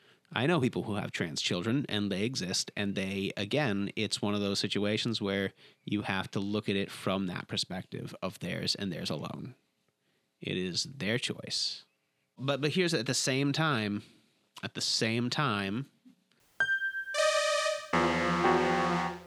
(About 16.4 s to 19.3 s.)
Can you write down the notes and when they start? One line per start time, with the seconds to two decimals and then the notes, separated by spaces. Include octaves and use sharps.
16.60 G6
17.14 D5 D#5
17.93 E2 F3
18.44 E2 F#4 G5